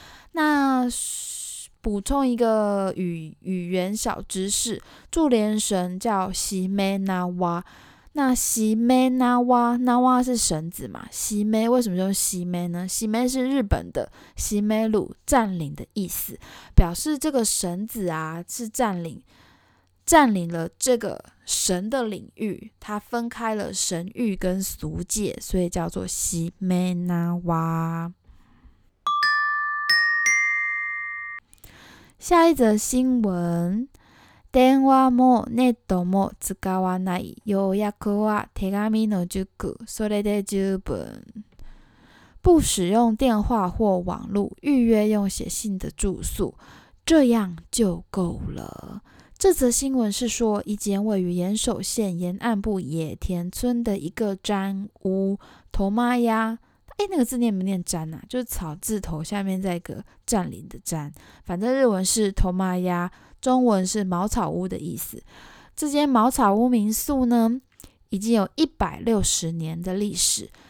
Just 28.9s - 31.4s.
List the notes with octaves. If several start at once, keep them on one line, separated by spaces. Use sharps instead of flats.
D6
A6
A#6
C7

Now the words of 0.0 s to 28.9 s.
那补充一个语语言小知识，柱连绳叫西梅那哇，那西梅那哇那哇是绳子嘛？西梅为什么用西梅呢？西梅是日本的西梅鲁占领的意思，表示这个绳子啊是占领。占领了这个神的领域，它分开了神域跟俗界，所以叫做西梅那瓦。